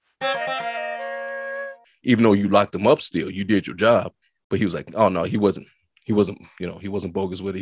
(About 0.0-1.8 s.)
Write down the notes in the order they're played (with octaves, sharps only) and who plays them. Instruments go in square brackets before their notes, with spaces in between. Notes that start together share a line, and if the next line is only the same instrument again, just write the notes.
[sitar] C4 [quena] C#5
[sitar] A#3 [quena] D#5
[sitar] C4
[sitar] A#3 [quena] F5
[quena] F5
D#5
C#5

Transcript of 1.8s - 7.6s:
Even though you locked him up still, you did your job. But he was like, Oh no, he wasn't he wasn't, you know, he wasn't bogus with it.